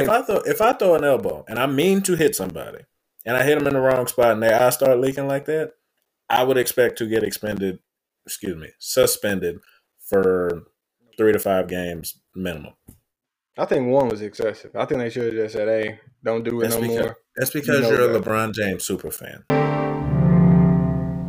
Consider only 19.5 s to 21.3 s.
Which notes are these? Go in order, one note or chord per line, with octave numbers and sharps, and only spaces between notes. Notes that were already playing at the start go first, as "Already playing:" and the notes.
Already playing: D3 A3 C4 G4 A#4
D2 C3 F3